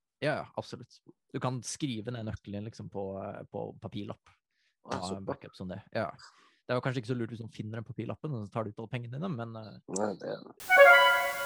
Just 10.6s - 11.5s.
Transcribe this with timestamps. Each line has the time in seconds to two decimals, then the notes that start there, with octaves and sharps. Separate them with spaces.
10.70 F#5
10.78 C#5
10.85 F5
10.93 B5